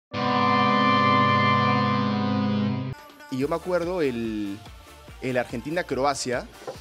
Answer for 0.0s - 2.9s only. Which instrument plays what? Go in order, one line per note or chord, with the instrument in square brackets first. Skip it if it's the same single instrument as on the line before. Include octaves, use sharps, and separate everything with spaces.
[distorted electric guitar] G#2 [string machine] C3 [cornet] B3 [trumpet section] D5 C6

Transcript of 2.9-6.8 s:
Y yo me acuerdo el, el Argentina-Croacia,